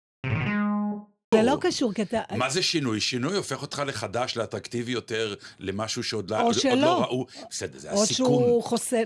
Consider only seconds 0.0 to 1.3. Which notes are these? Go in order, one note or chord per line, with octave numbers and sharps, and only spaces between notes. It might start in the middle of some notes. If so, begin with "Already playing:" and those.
C3
A2
D#3
B2
G#3